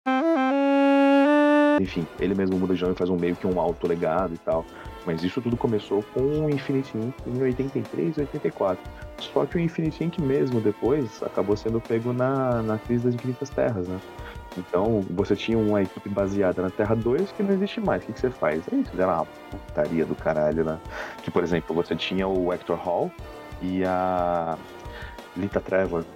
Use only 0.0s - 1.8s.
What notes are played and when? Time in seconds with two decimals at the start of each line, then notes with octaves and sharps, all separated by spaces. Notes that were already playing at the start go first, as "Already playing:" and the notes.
0.06 C4
0.21 E4
0.36 C4
0.51 C#4
1.26 D4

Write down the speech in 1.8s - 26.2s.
enfim, ele mesmo muda de nome e faz um meio que um alto legado e tal. Mas isso tudo começou com o Infinity Inc. em 83, 84. Só que o Infinity Inc. mesmo depois acabou sendo pego na, na crise das infinitas terras, né? Então você tinha uma equipe baseada na Terra 2 que não existe mais. O que, que você faz? Aí fizeram uma putaria do caralho, né? Que, por exemplo, você tinha o Hector Hall e a Lita Trevor,